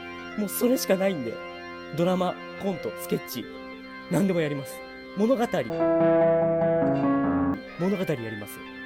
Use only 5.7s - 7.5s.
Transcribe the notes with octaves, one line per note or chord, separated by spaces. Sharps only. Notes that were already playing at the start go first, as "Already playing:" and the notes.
Already playing: E3
E4
E3
E3
E3
E3
C#3
C#4
F2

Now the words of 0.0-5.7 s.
もうそれしかないんで。ドラマ、コント、スケッチ、何でもやります。物語、